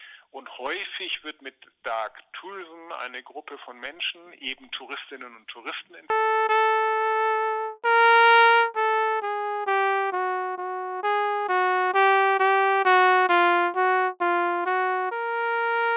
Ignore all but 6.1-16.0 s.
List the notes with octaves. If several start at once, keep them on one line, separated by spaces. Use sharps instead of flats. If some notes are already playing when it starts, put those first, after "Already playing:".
Already playing: A4
A4
A#4
A4
G#4
G4
F#4
F#4
G#4
F#4
G4
G4
F#4
F4
F#4
F4
F#4
A#4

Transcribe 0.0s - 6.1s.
Und häufig wird mit Dark Tourism eine Gruppe von Menschen, eben Touristinnen und Touristen, in